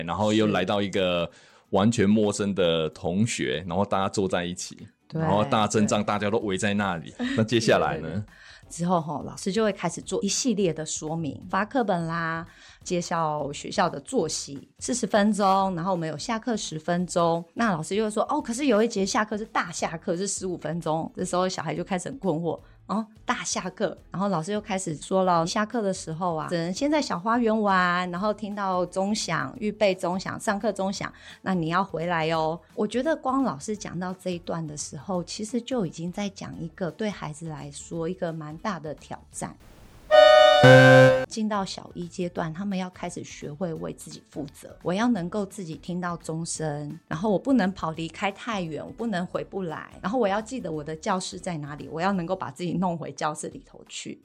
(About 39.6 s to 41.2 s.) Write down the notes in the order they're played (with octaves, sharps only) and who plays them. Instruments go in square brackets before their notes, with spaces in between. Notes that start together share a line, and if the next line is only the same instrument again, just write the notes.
[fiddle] D5 F#5 [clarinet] D#5
[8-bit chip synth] C3 [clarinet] C5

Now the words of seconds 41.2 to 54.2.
进到小一阶段，他们要开始学会为自己负责。我要能够自己听到钟声，然后我不能跑离开太远，我不能回不来，然后我要记得我的教室在哪里，我要能够把自己弄回教室里头去。